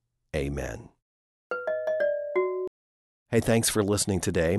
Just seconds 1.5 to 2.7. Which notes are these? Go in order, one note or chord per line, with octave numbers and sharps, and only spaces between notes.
B4
D#5
D#5
D5
F#4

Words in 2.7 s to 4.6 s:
Hey, thanks for listening today.